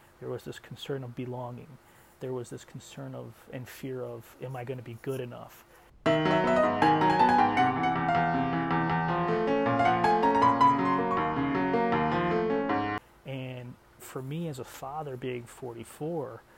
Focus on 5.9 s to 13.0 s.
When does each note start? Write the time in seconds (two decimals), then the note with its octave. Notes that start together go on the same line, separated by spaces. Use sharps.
6.06 D#3 E5
6.25 F#3
6.31 E5
6.44 B3 E5
6.56 D#5
6.63 G#2
6.82 D#3 G#5
7.01 F#3 A#5
7.10 G#5
7.19 B3 A5
7.29 G#5
7.38 G#2 G5
7.57 C3 F#5
7.76 E3
7.83 F#5
7.96 E2
8.08 F5
8.15 E2
8.34 C3
8.53 E3
8.71 E2
8.90 E2
9.08 F3
9.28 A3
9.47 C#4
9.66 A#2
9.79 F5
9.85 F3 F#5
10.04 A3 G#5
10.23 C#4 A#5
10.35 A#5
10.41 A#2 B5
10.61 C#3 B5
10.79 F#3
10.85 C6
10.98 A#3
11.11 C#6
11.17 D#2
11.36 C#3
11.55 F#3
11.73 A#3
11.92 D#2
12.12 F3
12.31 A3
12.50 C#4
12.69 G#2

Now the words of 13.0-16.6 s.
And for me as a father being 44,